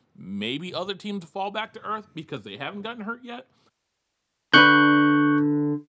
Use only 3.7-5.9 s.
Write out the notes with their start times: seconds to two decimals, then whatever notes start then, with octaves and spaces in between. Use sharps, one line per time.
4.54 D3 D4 B4 C#6 F#6 G6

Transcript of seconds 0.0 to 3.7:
Maybe other teams fall back to earth because they haven't gotten hurt yet,